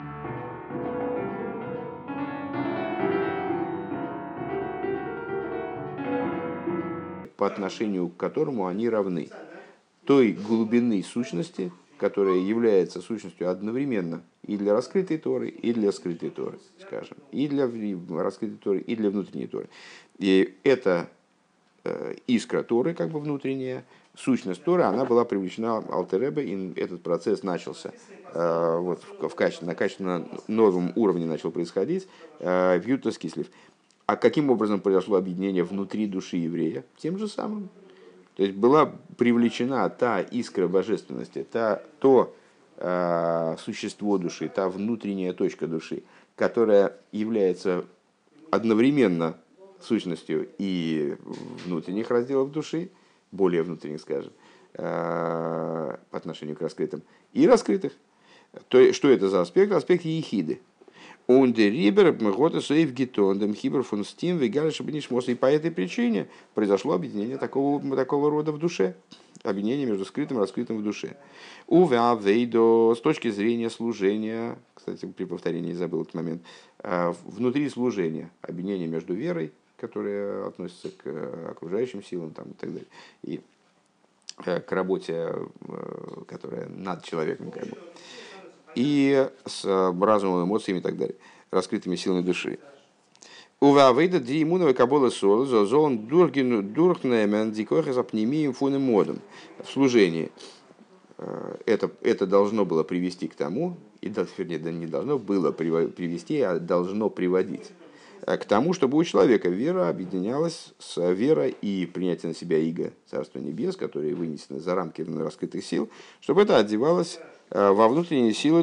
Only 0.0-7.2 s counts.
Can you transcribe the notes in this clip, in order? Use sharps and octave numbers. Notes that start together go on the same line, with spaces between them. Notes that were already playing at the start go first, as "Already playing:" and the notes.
Already playing: D2 D3
E2 B2
D2 C#3 E3 B3
B3
C#4
B3
C#2 C#3 E3 G3
A#3
A#3
F#2 D3 B3
G2 D3 C#4
D4
C#4
C#2 C#3 E3 D4
E4
F#4
F#4
F#2 C#3 E3 G4
G4
F#4
G2 E3
E2 C#3 E3
D2 C#3 E3 F#4
G4
F#4
D2 C#3 E3 G4
F#4
A#4
A#4
D2 C#3 E3 G4
E4
F#4
G2 D3
C#4
B3
C#4
F#2 C#3 E3 B3
F#2 E3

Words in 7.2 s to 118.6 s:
по отношению к которому они равны. Той глубины сущности, которая является сущностью одновременно и для раскрытой Торы, и для скрытой Торы, скажем, и для раскрытой Торы, и для внутренней Торы. И это Э, искра Торы, как бы внутренняя, сущность Торы, она была привлечена Алтеребе, и этот процесс начался э, вот, в, в качестве, на качественно новом уровне начал происходить э, в Ютас Кислив. А каким образом произошло объединение внутри души еврея? Тем же самым. То есть была привлечена та искра божественности, та, то э, существо души, та внутренняя точка души, которая является одновременно сущностью и внутренних разделов души, более внутренних, скажем, э, по отношению к раскрытым, и раскрытых. То, что это за аспект? Аспект ехиды. Он де рибер года сейф гитон, дем хибер. И по этой причине произошло объединение такого, такого рода в душе. Объединение между скрытым и раскрытым в душе. Увя вейдо, с точки зрения служения, кстати, при повторении забыл этот момент, э, внутри служения, объединение между верой, которая относится к э, окружающим силам там, и так далее, и э, к работе, которая над человеком, как бы и с э, разумом, эмоциями и так далее, раскрытыми силами души. Ува выйдет ди имуновой кабола сол, зон дурхнемен дикохи запнемием фуnem модом. В служении э, это, это должно было привести к тому, и, вернее, да не должно было привести, а должно приводить э, к тому, чтобы у человека вера объединялась с верой и принятие на себя иго Царства Небес, которые вынесены за рамки раскрытых сил, чтобы это одевалось Э, во внутренние силы